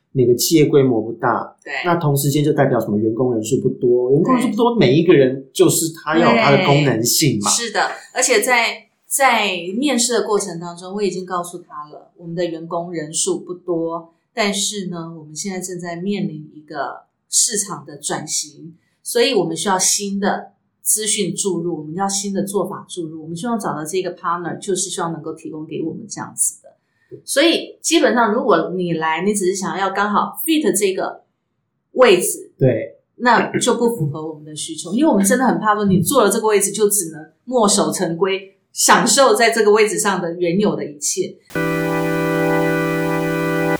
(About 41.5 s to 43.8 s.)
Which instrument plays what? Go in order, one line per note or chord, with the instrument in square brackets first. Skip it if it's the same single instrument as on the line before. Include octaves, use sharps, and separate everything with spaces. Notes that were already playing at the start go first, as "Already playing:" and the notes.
[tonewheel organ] E3 D4 G4 B4